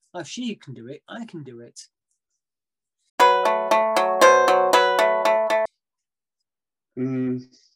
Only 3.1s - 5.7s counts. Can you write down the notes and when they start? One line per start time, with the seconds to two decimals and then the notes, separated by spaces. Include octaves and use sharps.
3.20 F#3 B4
3.45 A3
3.71 A3
3.96 F#3
4.21 B2 C5
4.48 F#3
4.73 F#3 B4
4.99 A3
5.25 A3
5.50 A3